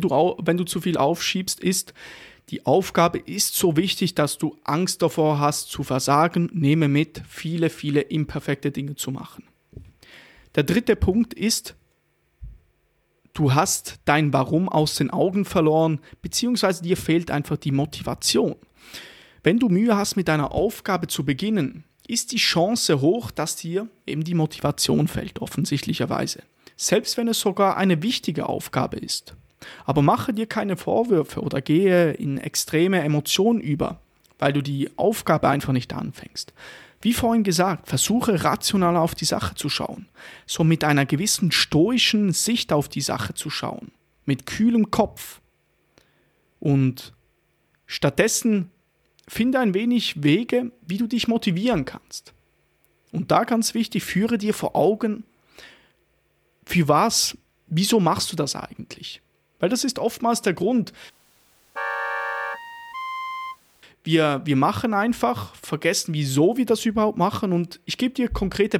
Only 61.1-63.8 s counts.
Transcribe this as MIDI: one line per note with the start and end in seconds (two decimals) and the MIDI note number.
61.76 62.54 70
61.76 62.54 73
61.76 62.54 74
61.76 62.54 79
61.76 62.54 81
62.54 62.91 82
62.94 63.51 84